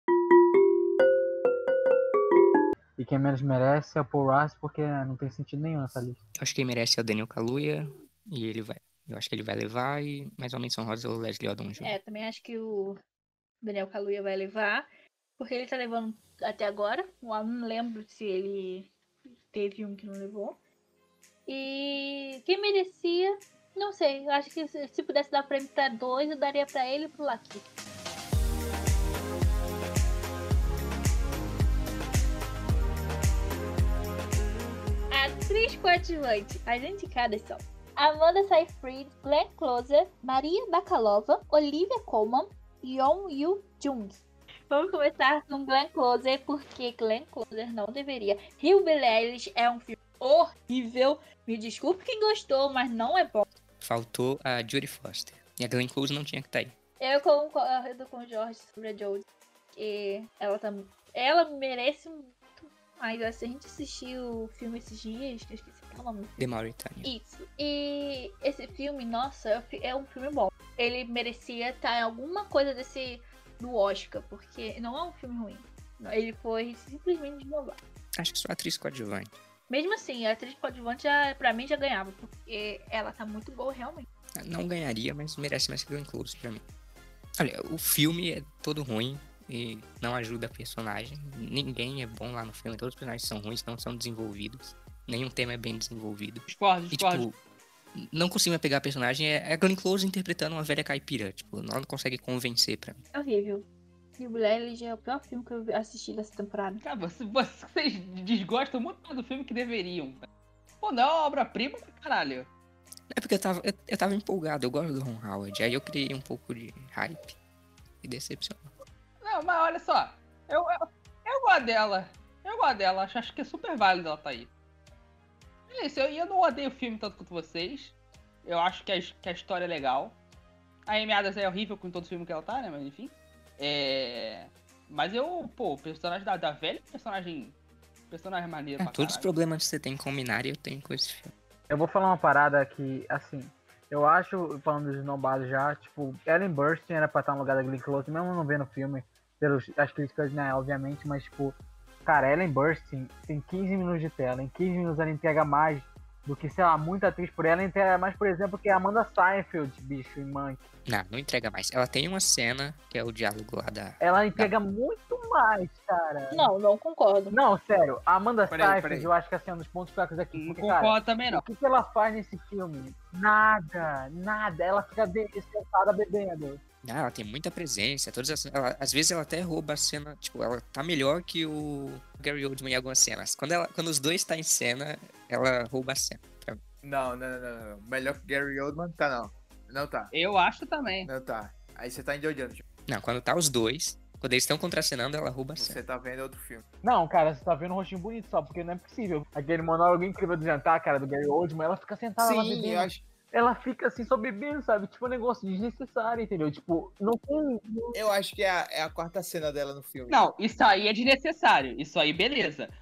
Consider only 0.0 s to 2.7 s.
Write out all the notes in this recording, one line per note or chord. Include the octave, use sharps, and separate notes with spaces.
F4
F4
G4
C5
B4
C5
C5
B4
G#4
F4
G4
D#4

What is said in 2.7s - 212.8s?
E quem menos merece é o Paul Russ, porque não tem sentido nenhum nessa lista. Eu acho que quem merece é o Daniel Kaluuya. E ele vai. Eu acho que ele vai levar. E mais uma menção rosa é o Leslie Odom Jr. É, também acho que o Daniel Kaluuya vai levar, porque ele tá levando até agora. Eu não lembro se ele teve um que não levou. E quem merecia, não sei. Acho que se, se pudesse dar prêmio pra dois, eu daria pra ele e pro Lucky. Atriz coadjuvante. As indicadas são Amanda Seyfried, Glenn Closer, Maria Bakalova, Olivia Colman e Yeon Yu Jung. Vamos começar com Glenn Closer, porque Glenn Closer não deveria. Hillbilly Eilish é um filme horrível. Me desculpe quem gostou, mas não é bom. Faltou a Jodie Foster. E a Glenn Close não tinha que estar aí. Eu concordo com o Jorge sobre a Jodie. Que ela tá. Ela merece muito mais. Se a gente assistiu o filme esses dias, que eu esqueci é o nome. The Mauritania. Isso. E esse filme, nossa, é um é filme bom. Ele merecia estar em alguma coisa desse do Oscar, porque não é um filme ruim. Ele foi simplesmente inovado. Acho que só atriz coadjuvante. Mesmo assim, a atriz coadjuvante já, pra mim já ganhava, porque ela tá muito boa realmente. Não ganharia, mas merece mais que Glenn Close pra mim. Olha, o filme é todo ruim e não ajuda a personagem. Ninguém é bom lá no filme, todos os personagens são ruins, não são desenvolvidos. Nenhum tema é bem desenvolvido. Discordo, E, discordo. tipo, não consigo pegar a personagem. É a Glenn Close interpretando uma velha caipira. Tipo, ela não consegue convencer pra mim. É horrível. E o Blair já é o pior filme que eu assisti dessa temporada. Cara, você- vocês desgostam muito mais do filme que deveriam. cara. Pô, não é uma obra-prima pra caralho. É porque eu tava, eu, eu tava empolgado, eu gosto do Ron Howard. Aí eu criei um pouco de hype e decepcionou. Não, mas olha só. Eu, eu, eu gosto dela. Eu gosto dela. Acho, acho que é super válido ela tá aí. É isso, eu, eu não odeio o filme tanto quanto vocês. Eu acho que a, que a história é legal. A Amy Adams é horrível com todo filme que ela tá, né? Mas enfim. É. Mas eu, pô, o personagem da, da velha é um personagem. Personagem maneiro É, pra todos os caralho. problemas que você tem com Minari eu tenho com esse filme. Eu vou falar uma parada que, assim, eu acho, falando dos nobados já, tipo, Ellen Burstyn era pra estar no lugar da Glenn Close, mesmo não vendo o filme, pelas críticas, né, obviamente, mas, tipo, cara, Ellen Burstyn tem 15 minutos de tela, em 15 minutos ela entrega mais do que, sei lá, muita atriz por ela, entrega mais, por exemplo, que a Amanda Seinfeld, bicho, em Monkey. Não, não entrega mais. Ela tem uma cena, que é o diálogo lá da. Ela entrega muito mais, cara. Não, não concordo. Não, sério, a Amanda Peraí, Seyfried, peraí. eu acho que assim, é um dos pontos fracos aqui. Não Porque, cara, concordo também, não. o que, que ela faz nesse filme? Nada, nada. Ela fica sentada bebendo. Ah, ela tem muita presença. Todas as, ela- às vezes ela até rouba a cena. Tipo, ela tá melhor que o Gary Oldman em algumas cenas. Quando, ela, quando os dois estão em cena, ela rouba a cena. Não, não, não, não, não. Melhor que Gary Oldman, tá não. Não tá. Eu acho também. Não tá. Aí você tá endoidando. Não, quando tá os dois, quando eles estão contracenando, ela rouba a cena. Você tá vendo outro filme. Não, cara, você tá vendo um rostinho bonito só, porque não é possível. Aquele monólogo incrível do jantar, cara, do Gary Oldman, ela fica sentada lá Sim, bebendo. eu acho, Ela fica assim, só bebendo, sabe? Tipo, um negócio desnecessário, entendeu? Tipo, não tem. eu acho que é a, é a quarta cena dela no filme. Não, isso aí é desnecessário. Isso aí, beleza.